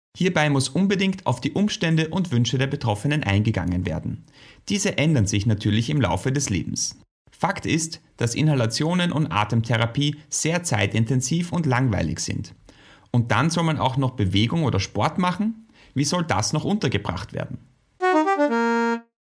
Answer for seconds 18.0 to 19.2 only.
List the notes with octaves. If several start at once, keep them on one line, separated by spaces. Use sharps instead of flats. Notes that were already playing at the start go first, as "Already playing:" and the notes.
F#4
D#4
G4
D4
A#3